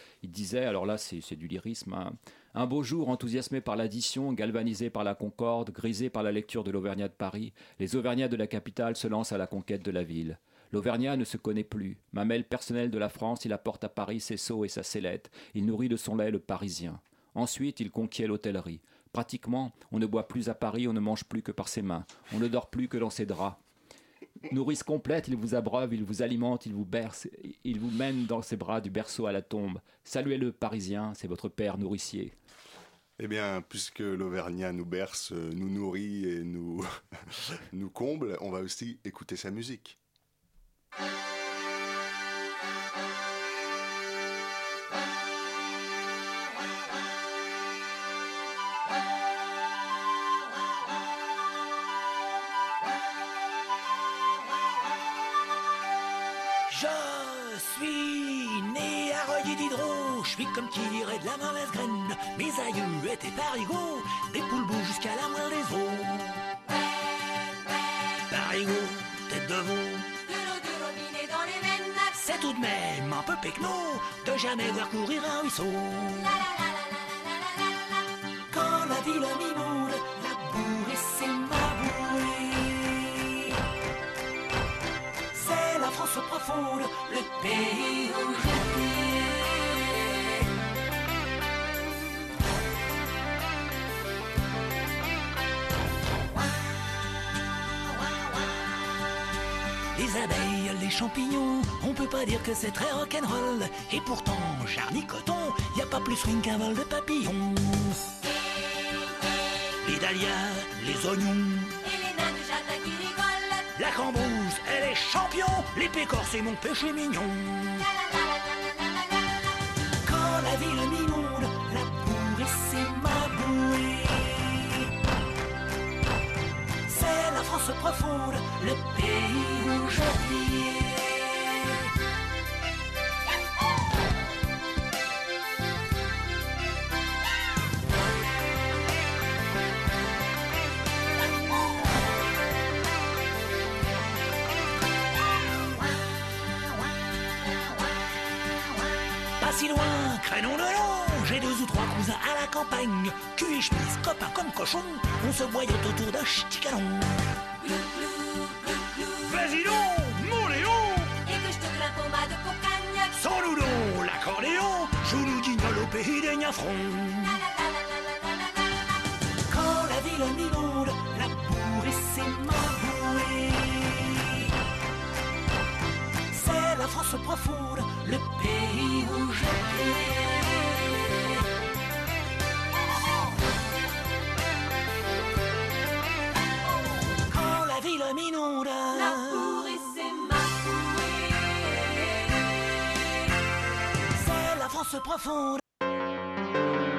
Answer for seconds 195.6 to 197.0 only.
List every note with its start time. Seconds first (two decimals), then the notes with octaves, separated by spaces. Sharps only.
195.81 F#2 C5
196.00 F#2
196.17 F#2
196.37 G3
196.54 D3 C5
196.73 F#2